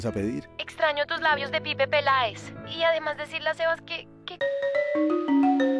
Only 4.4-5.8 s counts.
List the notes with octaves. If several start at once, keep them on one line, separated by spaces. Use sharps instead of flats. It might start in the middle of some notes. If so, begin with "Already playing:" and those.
C#5
C#5
D5
D#4
F4
C#4
F#5
C5